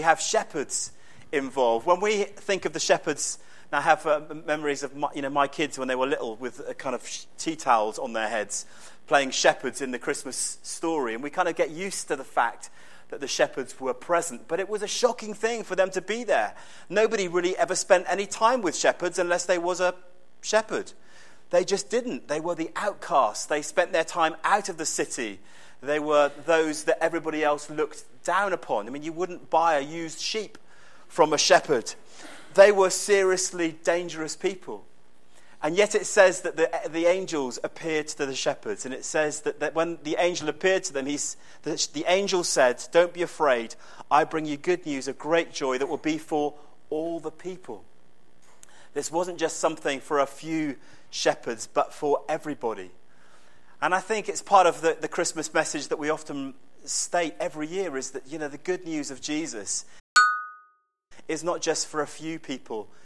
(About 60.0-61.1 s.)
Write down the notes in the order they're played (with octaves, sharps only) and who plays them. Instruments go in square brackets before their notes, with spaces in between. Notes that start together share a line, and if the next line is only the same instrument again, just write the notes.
[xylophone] D#6 F#6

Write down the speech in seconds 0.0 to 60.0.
have shepherds involved. When we think of the shepherds, and I have uh, memories of my, you know, my kids when they were little with kind of tea towels on their heads, playing shepherds in the Christmas story. And we kind of get used to the fact that the shepherds were present. But it was a shocking thing for them to be there. Nobody really ever spent any time with shepherds unless they was a shepherd. They just didn't. They were the outcasts. They spent their time out of the city. They were those that everybody else looked down upon. I mean, you wouldn't buy a used sheep from a shepherd. They were seriously dangerous people. And yet it says that the, the angels appeared to the shepherds. And it says that, that when the angel appeared to them, he's, the, the angel said, Don't be afraid. I bring you good news, a great joy that will be for all the people. This wasn't just something for a few shepherds, but for everybody. And I think it's part of the, the Christmas message that we often state every year is that, you know, the good news of Jesus